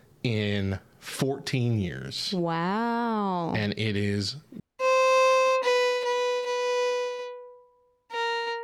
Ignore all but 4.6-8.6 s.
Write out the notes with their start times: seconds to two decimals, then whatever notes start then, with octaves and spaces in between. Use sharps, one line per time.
4.81 C5
5.64 B4
6.05 B4
6.47 B4
8.12 A#4